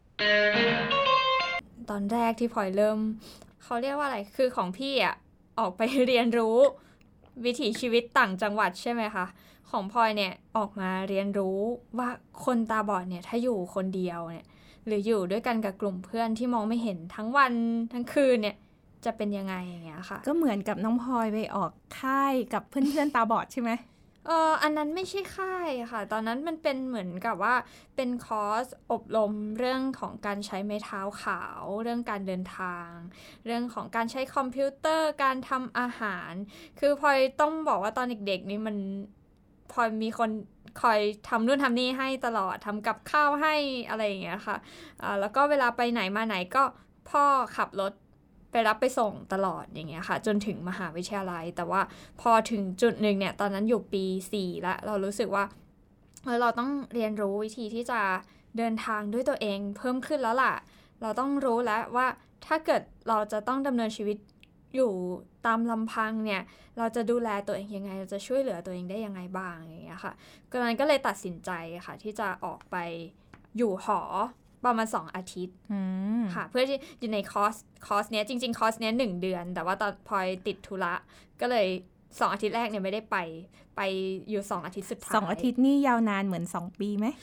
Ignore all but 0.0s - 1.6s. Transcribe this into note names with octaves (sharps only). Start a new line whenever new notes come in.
G#3
C#2 A#3
D#2
C#5
C5
F5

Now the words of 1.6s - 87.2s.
ตอนแรกที่พลอยเริ่มเขาเรียกว่าอะไรคือของพี่อะออกไปเรียนรู้วิถีชีวิตต่างจังหวัดใช่ไหมคะของพลอยเนี่ยออกมาเรียนรู้ว่าคนตาบอดเนี่ยถ้าอยู่คนเดียวเนี่ยหรืออยู่ด้วยกันกับกลุ่มเพื่อนที่มองไม่เห็นทั้งวันทั้งคืนเนี่ยจะเป็นยังไงอย่างเงี้ยค่ะ ก็เหมือนกับน้องพลอยไปออกค่ายกับเพื่อนๆตาบอดใช่ไหมเอออันนั้นไม่ใช่ค่ายค่ะ ตอนนั้นมันเป็นเหมือนกับว่าเป็นคอร์สอบรมเรื่องของการใช้ไม้เท้าขาว เรื่องการเดินทางเรื่องของการใช้คอมพิวเตอร์ การทำอาหารคือพลอยต้องบอกว่าตอนเด็กๆนี่มันพลอยมีคนคอยทำนู่นทำนี่ให้ตลอดทำกับข้าวให้อะไรอย่างเงี้ยค่ะอ่าแล้วก็เวลาไปไหนมาไหนก็พ่อขับรถไปรับไปส่งตลอดอย่างเงี้ยค่ะ จนถึงมหาวิทยาลัย แต่ว่าพอถึงจุดหนึ่งเนี่ย ตอนนั้นอยู่ปีสี่แล้วเรารู้สึกว่าเออเราต้องเรียนรู้วิธีที่จะเดินทางด้วยตัวเองเพิ่มขึ้นแล้วล่ะเราต้องรู้แล้วว่าถ้าเกิดเราจะต้องดำเนินชีวิตอยู่ตามลำพังเนี่ยเราจะดูแลตัวเองยังไง เราจะช่วยเหลือตัวเองได้ยังไงบ้างอย่างเงี้ยค่ะก็นั้นก็เลยตัดสินใจค่ะ ที่จะออกไปอยู่หอ ประมาณ 2 อาทิตย์อื มค่ะ เพื่อที่อยู่ในคอร์สคอร์สเนี้ยจริง ๆ คอร์สเนี้ยหนึ่งเดือน แต่ว่าตอนพลอยติดธุระก็เลย 2อาทิตย์แรกเนี่ยไม่ได้ไป ไป อยู่2อาทิตย์สุดท้ายสองอาทิตย์นี่ยาวนานเหมือนสองปีไหม